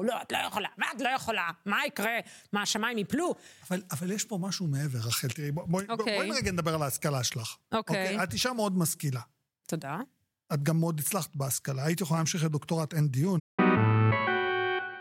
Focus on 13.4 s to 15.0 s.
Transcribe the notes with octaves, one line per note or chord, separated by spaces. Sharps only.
F#3 G3 B3 D#4
A2
C#5 B5
F#4 G5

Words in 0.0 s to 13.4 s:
לא, את לא יכולה, ואת לא יכולה, מה יקרה? מה, השמיים יפלו? אבל, אבל יש פה משהו מעבר, רחל, תראי, בואי בוא, אוקיי. בוא רגע נדבר על ההשכלה שלך. אוקיי. את אישה מאוד משכילה. תודה. את גם מאוד הצלחת בהשכלה. היית יכולה להמשיך לדוקטורט, אין דיון.